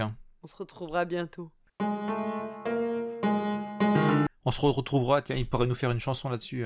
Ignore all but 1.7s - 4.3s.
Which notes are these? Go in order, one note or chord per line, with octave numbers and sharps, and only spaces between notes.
G#3
A3
A#3
G#3
G#3
D#3
D3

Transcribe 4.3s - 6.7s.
On se retrouvera, tiens, il pourrait nous faire une chanson là-dessus.